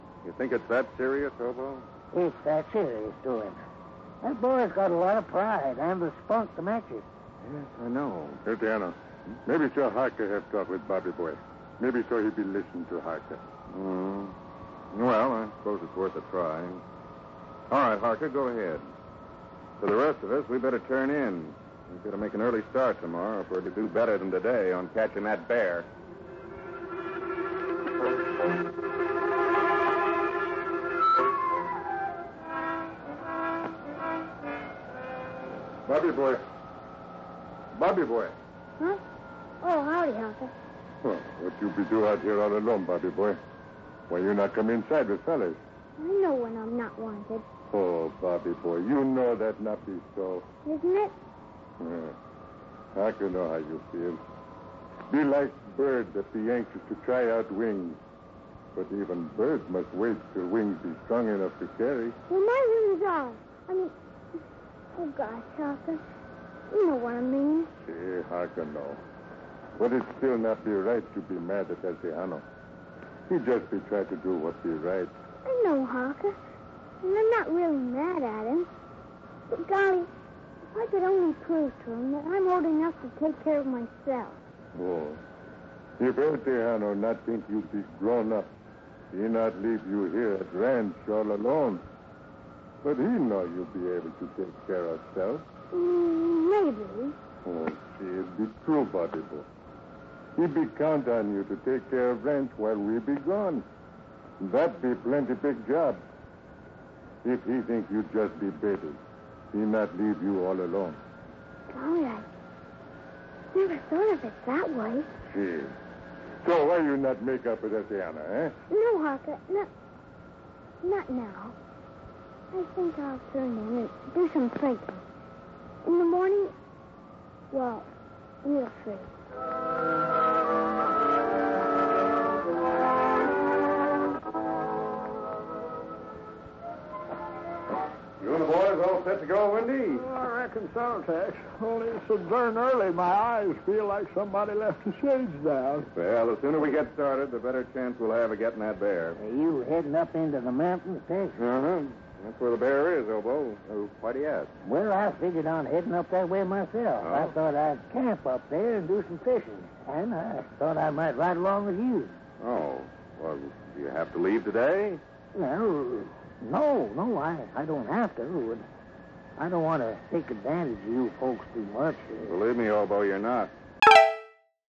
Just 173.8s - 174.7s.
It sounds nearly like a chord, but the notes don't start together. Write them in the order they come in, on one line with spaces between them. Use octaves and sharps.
G#5 A4 G5 E5